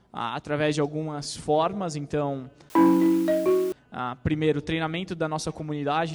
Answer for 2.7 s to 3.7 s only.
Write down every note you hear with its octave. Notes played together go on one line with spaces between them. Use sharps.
F#3 C#4 E4
E4
D#5
F#4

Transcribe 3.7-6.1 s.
ah, primeiro, treinamento da nossa comunidade.